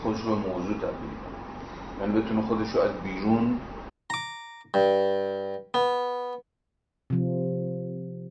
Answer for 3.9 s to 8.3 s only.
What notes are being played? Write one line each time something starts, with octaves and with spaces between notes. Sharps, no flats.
A#5 D6
G2
B3
C3 F3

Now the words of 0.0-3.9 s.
خودش رو به موضوع تبدیل کنه. یعنی بتونه خودش رو از بیرون